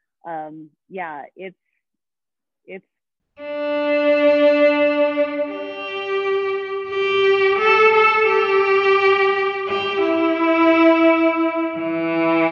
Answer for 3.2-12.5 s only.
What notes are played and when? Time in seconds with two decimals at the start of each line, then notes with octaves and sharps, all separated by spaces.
3.41 D4
5.50 G4
6.89 G4
7.59 A4
7.94 A4
8.29 G4
9.68 G4
10.04 E4
11.78 E3